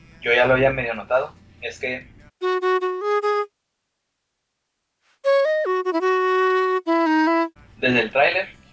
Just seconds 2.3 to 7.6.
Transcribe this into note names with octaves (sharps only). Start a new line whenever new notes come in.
F#4
F#4
F#4
G#4
G#4
C#5
D#5
F#4
F#4
E4
F#4
E4
D#4
E4